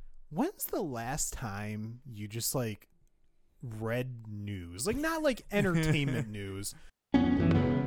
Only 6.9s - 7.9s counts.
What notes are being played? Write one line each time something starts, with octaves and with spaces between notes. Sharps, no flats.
F2 B2 B3 C#4
A1 F#2 D#3 E3
E1 E2 C#3 B3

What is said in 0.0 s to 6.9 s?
when's the last time you just like read news like not like entertainment news